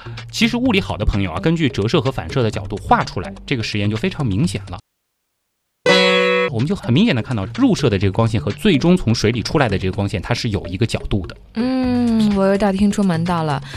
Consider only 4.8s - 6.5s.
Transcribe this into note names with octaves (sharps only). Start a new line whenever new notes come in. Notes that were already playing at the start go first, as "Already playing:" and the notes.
F#3 B4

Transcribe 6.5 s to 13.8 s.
我们就很明显的看到入射的这个光线和最终从水里出来的这个光线，它是有一个角度的。嗯，我有点听出门道了。